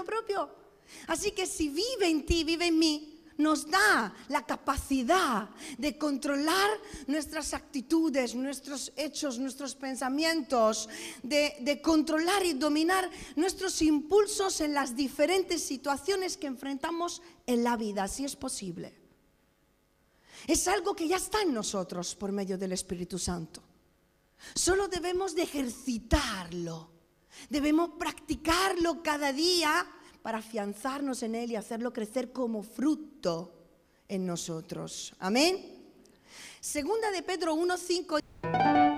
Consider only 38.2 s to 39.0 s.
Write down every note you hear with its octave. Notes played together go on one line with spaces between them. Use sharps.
E3
F#5
G5
D4
F#5